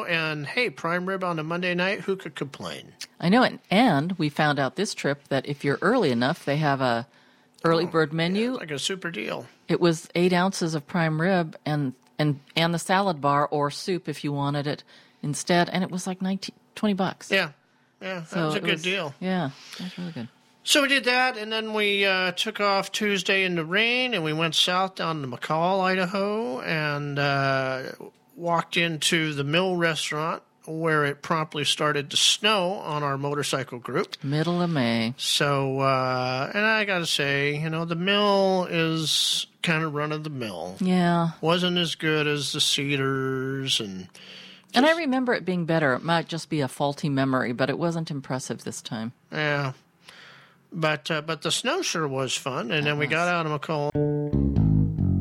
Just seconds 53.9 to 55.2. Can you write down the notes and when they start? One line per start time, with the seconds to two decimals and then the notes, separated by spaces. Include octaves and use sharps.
53.95 D3
54.33 C#2
54.56 G#1
54.98 F#1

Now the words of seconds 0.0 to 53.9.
And hey, prime rib on a Monday night, who could complain? I know it. And we found out this trip that if you're early enough, they have a early oh, bird menu. Like a super deal. It was eight ounces of prime rib and and and the salad bar or soup if you wanted it instead, and it was like 19, 20 bucks. Yeah, yeah, that So was a good deal. Yeah, That's really good. So we did that, and then we uh, took off Tuesday in the rain, and we went south down to McCall, Idaho, and uh, walked into the Mill Restaurant, where it promptly started to snow on our motorcycle group. Middle of May. So, uh, and I got to say, you know, the Mill is kind of run of the mill. Yeah, Wasn't as good as the Cedars, and and I remember it being better. It might just be a faulty memory, but it wasn't impressive this time. yeah. But uh, but the snow sure was fun, and then we got out of McCall